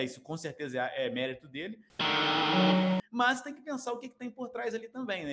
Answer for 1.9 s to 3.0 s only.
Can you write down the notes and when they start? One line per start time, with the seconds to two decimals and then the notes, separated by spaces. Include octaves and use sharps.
2.01 D3 D#3
2.49 F#3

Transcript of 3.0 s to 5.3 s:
Mas tem que pensar o que, que tem por trás ali também, né?